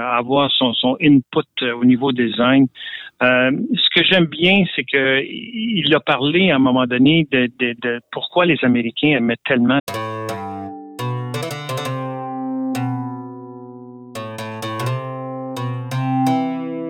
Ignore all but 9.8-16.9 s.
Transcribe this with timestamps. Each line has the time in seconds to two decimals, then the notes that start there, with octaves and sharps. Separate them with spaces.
9.88 G2
9.94 A2
10.29 G2
10.99 B2
11.34 D3
11.43 E3
11.51 D3
11.69 C3
11.77 D3
11.85 C3
12.75 B2
14.15 A2
14.38 A2
14.62 A2
14.80 B2
14.86 C3
15.57 B2
15.91 C3
16.27 E3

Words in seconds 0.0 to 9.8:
avoir son, son input euh, au niveau design. ce que j'aime bien, c'est que il a parlé à un moment donné de, de, de, pourquoi les Américains aimaient tellement